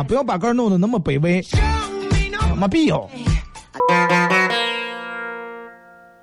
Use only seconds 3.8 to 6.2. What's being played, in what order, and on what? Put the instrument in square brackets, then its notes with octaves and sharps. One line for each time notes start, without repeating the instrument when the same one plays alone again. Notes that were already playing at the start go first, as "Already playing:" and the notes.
Already playing: [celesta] B4 B5
[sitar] F3
F3
F#3
A#3